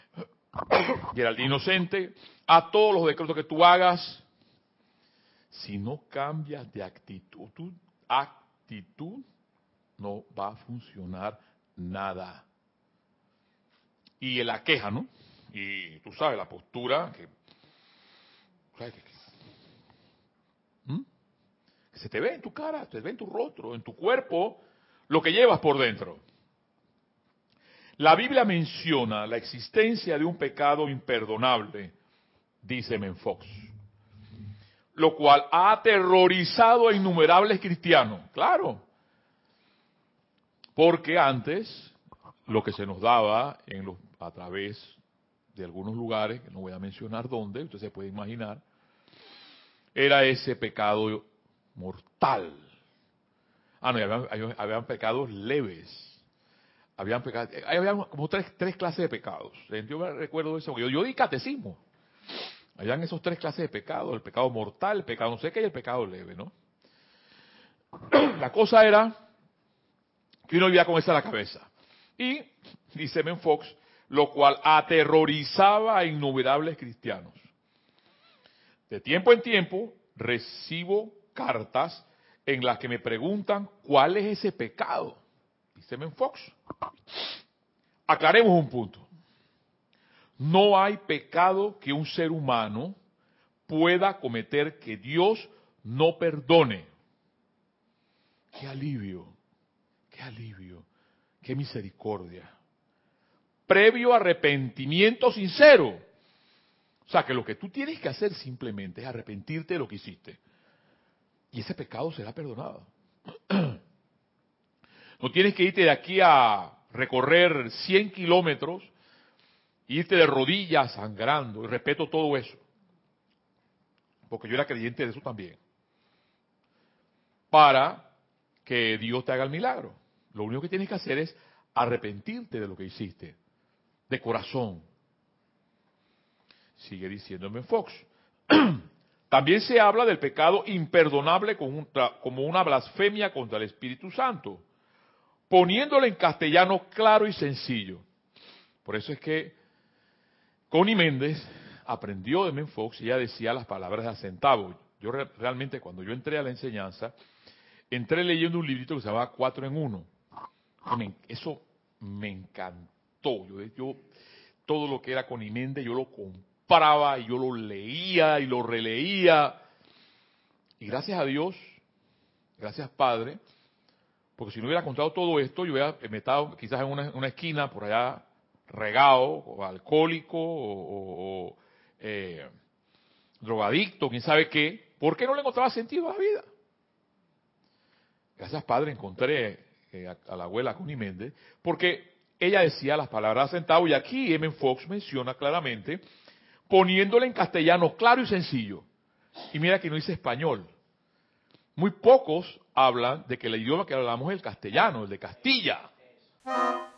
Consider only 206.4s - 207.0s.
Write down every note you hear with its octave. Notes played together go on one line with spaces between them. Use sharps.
B3 C4 F4 D#5